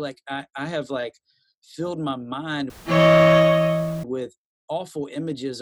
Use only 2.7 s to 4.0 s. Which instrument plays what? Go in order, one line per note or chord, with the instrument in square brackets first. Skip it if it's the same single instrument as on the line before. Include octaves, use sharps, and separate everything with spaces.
[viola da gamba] E3 C#5 D#5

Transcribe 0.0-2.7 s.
like I, I have like filled my mind